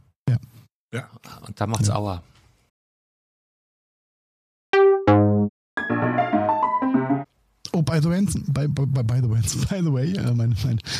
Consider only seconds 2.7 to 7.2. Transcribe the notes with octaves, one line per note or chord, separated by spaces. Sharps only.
G4
G#2
G#6
A#1
B1
F5
G#2
A5
B5
C4
C3
C#3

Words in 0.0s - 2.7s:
Ja. Ja. Und da macht's ja. Aua.